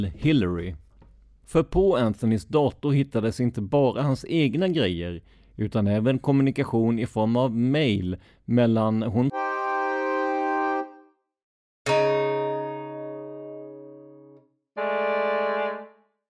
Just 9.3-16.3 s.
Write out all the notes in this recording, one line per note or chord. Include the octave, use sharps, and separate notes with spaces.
D#4 G4 C5 G5
C#3 D#4
G#3 A3 D5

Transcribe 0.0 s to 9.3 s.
Hillary. För på Anthonys dator hittades inte bara hans egna grejer utan även kommunikation i form av mail mellan hon